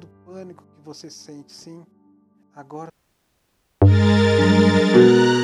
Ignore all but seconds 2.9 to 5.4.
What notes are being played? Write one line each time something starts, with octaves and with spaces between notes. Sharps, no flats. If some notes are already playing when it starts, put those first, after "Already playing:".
G2 G#3 A#4 A6
F#3 G3 D4
B2 A#5 F#6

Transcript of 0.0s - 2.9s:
do pânico que você sente, sim. Agora